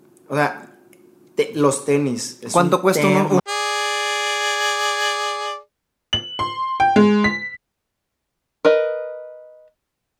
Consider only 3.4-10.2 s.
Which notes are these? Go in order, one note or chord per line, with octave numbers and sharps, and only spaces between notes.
G#4 D5
F#7
C6
G5
G#3
B6
A#4 B4 D#5